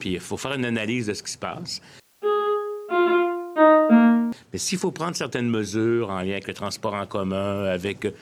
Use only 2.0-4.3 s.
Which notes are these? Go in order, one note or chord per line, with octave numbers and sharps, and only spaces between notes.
G#4
F4
D#4
A#3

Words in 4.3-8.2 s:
Mais s'il faut prendre certaines mesures en lien avec le transport en commun, avec